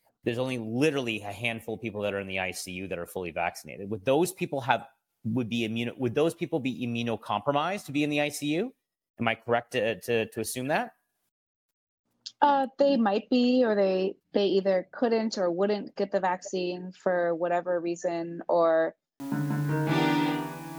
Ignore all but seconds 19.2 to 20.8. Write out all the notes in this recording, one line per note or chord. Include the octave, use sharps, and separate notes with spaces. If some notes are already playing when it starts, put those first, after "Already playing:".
Already playing: C#3
D3
D3
D#3
E3 B3 D4 G4 A#4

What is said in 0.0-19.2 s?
there's only literally a handful of people that are in the ICU that are fully vaccinated. Would those people have would be immune would those people be immunocompromised to be in the ICU? Am I correct to to, to assume that? Uh, they might be, or they they either couldn't or wouldn't get the vaccine for whatever reason, or